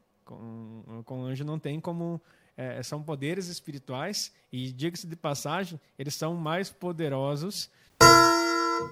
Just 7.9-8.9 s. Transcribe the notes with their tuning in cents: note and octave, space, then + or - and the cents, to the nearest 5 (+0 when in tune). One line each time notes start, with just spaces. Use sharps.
E4 +35 A#4 -10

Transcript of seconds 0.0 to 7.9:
Com, com anjo não tem como. É, são poderes espirituais e, diga-se de passagem, eles são mais poderosos